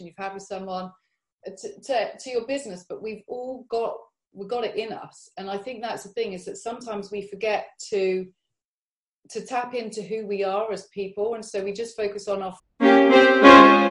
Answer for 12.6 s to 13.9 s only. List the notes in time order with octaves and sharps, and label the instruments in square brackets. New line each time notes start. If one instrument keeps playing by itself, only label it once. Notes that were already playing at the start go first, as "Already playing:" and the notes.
[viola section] A#3 C#4 G4
C4 G4 C5
G#3 C#4 F4 C5